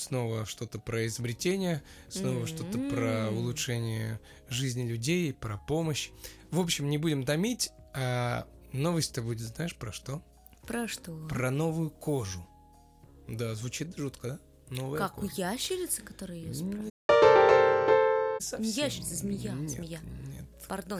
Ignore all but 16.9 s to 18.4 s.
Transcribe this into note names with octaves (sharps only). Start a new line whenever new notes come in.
A#4 D5
A4 C5
G4 A#4
A4 C5
A4 C5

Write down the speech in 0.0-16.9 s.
снова что-то про изобретение, снова М. что-то про улучшение жизни людей, про помощь. В общем, не будем томить, а новость-то будет, знаешь, про что? Про что? Про новую кожу. Да, звучит жутко, да? Новая как кожа. у ящерицы, которая ее Не